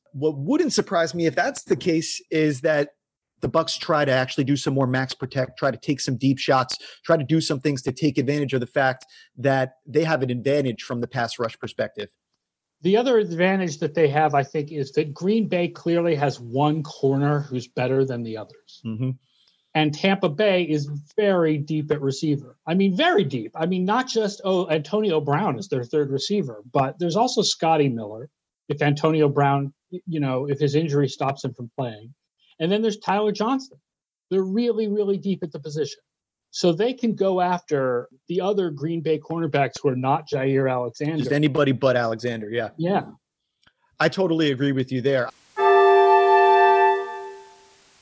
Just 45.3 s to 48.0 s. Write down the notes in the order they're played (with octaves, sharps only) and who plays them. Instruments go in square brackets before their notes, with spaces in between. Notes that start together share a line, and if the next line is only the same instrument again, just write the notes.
[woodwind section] A#3 G4 A5